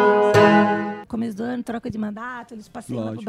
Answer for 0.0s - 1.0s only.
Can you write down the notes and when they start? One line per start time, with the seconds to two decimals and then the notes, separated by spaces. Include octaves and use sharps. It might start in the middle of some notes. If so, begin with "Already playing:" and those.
Already playing: G#3 B3
0.34 E3 G#3